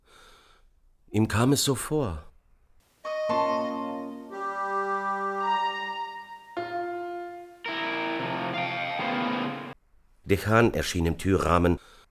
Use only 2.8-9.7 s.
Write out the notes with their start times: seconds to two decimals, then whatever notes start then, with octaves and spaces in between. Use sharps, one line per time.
3.05 D#5 C#6 D#6
3.29 A#3 C#4 F4 A5 C6 C#6
4.31 G3 G4
5.41 A#5
6.57 F4
7.66 E4 A#4
8.19 C3 F3
8.54 F5 G5
8.99 A2 C#3 A#3 B3 C5